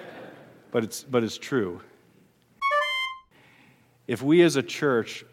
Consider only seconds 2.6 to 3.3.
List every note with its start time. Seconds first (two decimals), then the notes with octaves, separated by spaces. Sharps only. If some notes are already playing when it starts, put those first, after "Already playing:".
2.62 C#6
2.71 D5
2.81 C6